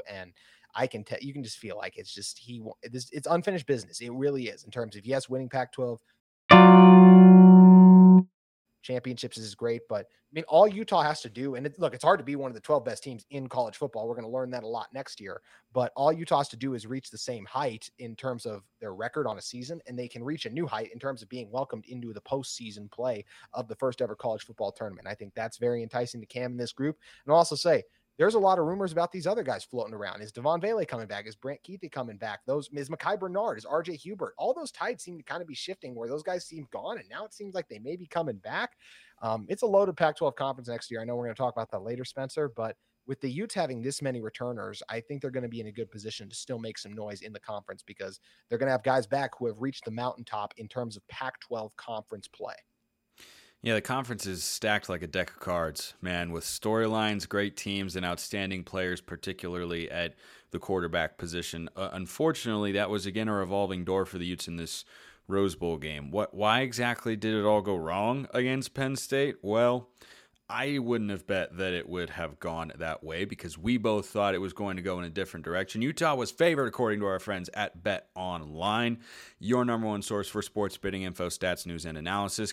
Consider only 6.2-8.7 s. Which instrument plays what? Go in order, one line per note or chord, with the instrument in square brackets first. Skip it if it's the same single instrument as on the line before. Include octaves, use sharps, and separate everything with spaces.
[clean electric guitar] F#3 F4 D5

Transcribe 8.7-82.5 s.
championships is great, but I mean all Utah has to do, and it, look, it's hard to be one of the 12 best teams in college football. We're going to learn that a lot next year, but all Utah has to do is reach the same height in terms of their record on a season, and they can reach a new height in terms of being welcomed into the postseason play of the first ever college football tournament. I think that's very enticing to Cam in this group, and I'll also say there's a lot of rumors about these other guys floating around. Is Devaughn Vele coming back? Is Brant Kuithe coming back? Those is Micah Bernard? Is RJ Hubert? All those tides seem to kind of be shifting where those guys seem gone, and now it seems like they may be coming back. Um, it's a loaded Pac-12 conference next year. I know we're going to talk about that later, Spencer, but with the Utes having this many returners, I think they're going to be in a good position to still make some noise in the conference because they're going to have guys back who have reached the mountaintop in terms of Pac-12 conference play. Yeah, the conference is stacked like a deck of cards, man, with storylines, great teams, and outstanding players, particularly at the quarterback position. Uh, unfortunately, that was again a revolving door for the Utes in this Rose Bowl game. What? Why exactly did it all go wrong against Penn State? Well, I wouldn't have bet that it would have gone that way because we both thought it was going to go in a different direction. Utah was favored according to our friends at Bet Online, your number one source for sports betting info, stats, news, and analysis.